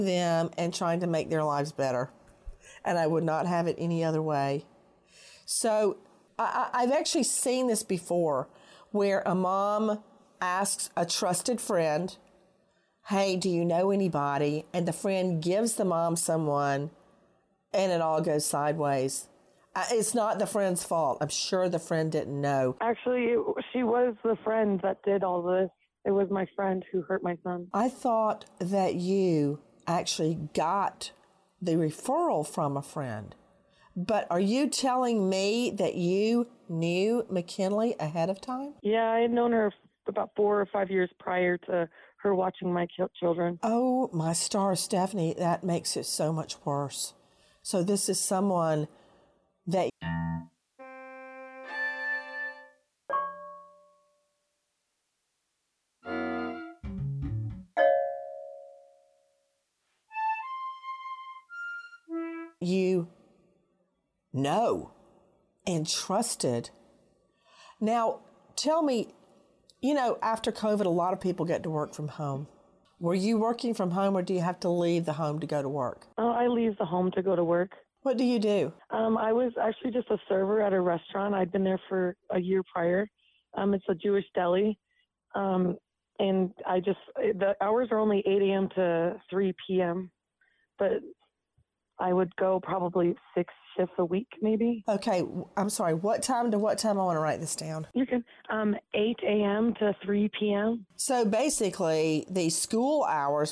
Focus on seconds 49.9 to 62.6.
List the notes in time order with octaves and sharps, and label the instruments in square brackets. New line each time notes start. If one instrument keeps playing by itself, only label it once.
[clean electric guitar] E2
[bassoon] C4
[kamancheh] D5 A5
[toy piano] D5 C#6
[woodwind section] F#2 B3 [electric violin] E4 F5
[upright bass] F#3 G3
C#3
A2 D4
F#3
[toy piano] C#5 D#5 F5
[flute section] A5
C6
F6
E4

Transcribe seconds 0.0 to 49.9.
them and trying to make their lives better. And I would not have it any other way. So I, I've actually seen this before where a mom asks a trusted friend, Hey, do you know anybody? And the friend gives the mom someone and it all goes sideways. It's not the friend's fault. I'm sure the friend didn't know. Actually, it, she was the friend that did all this. It was my friend who hurt my son. I thought that you actually got the referral from a friend. But are you telling me that you knew McKinley ahead of time? Yeah, I had known her about four or five years prior to her watching my children. Oh, my star, Stephanie, that makes it so much worse. So, this is someone that